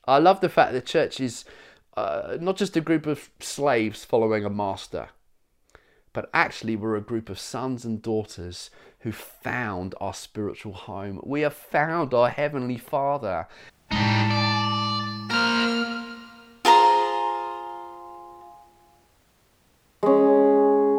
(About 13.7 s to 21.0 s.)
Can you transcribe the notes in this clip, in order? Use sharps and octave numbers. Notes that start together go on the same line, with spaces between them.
A2 G3 G#3 D#4 A5
D5
A#3 A#4 C5 F6
F4 G#4 C5 A#5
G#3 C#4